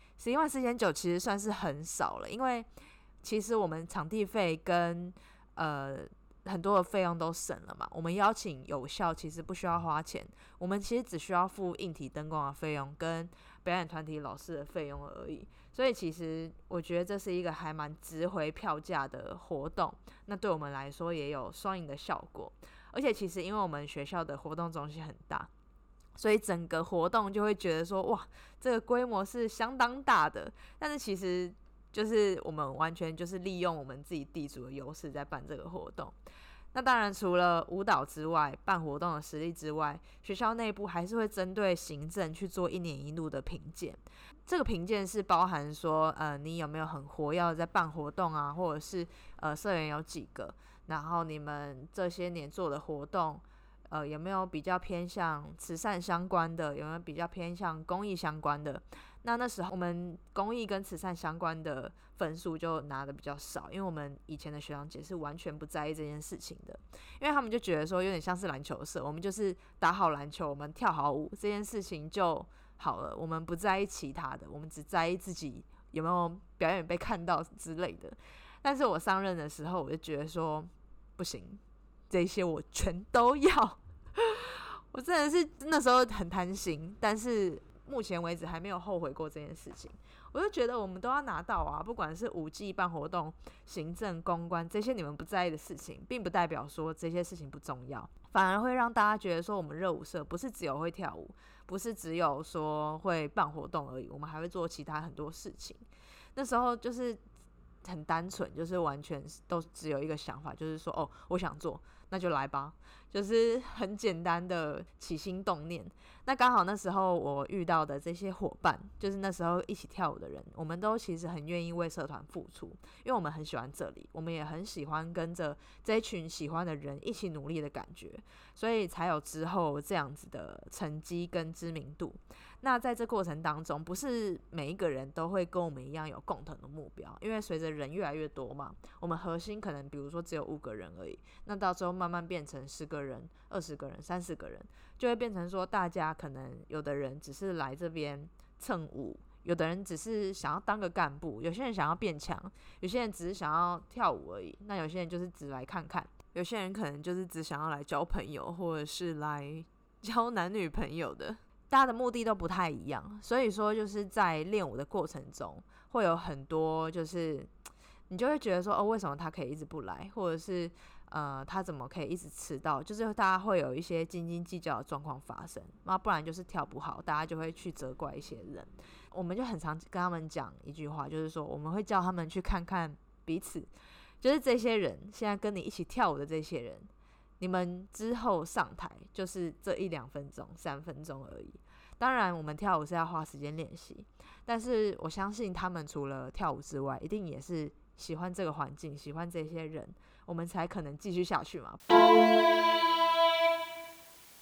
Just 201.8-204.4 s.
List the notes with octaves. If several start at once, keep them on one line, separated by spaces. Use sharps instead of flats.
A3 E4 F4 B5